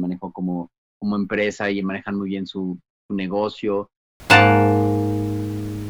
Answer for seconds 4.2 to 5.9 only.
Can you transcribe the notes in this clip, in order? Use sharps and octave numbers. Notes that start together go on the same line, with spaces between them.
G#2 A#3 F#5 A5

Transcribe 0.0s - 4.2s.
manejó como, como empresa y manejan muy bien su, negocio,